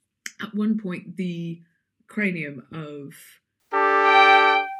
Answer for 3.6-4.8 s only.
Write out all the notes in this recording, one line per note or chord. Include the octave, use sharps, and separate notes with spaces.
D4 G4 A4
G5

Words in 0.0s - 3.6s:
at one point the cranium of